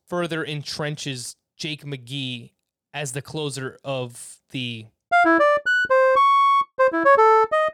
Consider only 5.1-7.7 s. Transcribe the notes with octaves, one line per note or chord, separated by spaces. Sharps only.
F5
E4
D5
F#6
C5
C#6
C5
E4
C#5
A4
D#5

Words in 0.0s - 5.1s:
further entrenches Jake McGee as the closer of the,